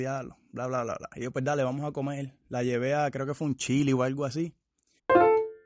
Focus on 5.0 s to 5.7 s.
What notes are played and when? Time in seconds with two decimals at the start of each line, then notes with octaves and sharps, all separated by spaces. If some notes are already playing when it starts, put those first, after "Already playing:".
5.10 C5
5.15 F4
5.20 A4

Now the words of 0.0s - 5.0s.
diablo, bla, bla, bla, bla. Y yo, pues dale, vamos a comer. La llevé a, creo que fue un chili o algo así.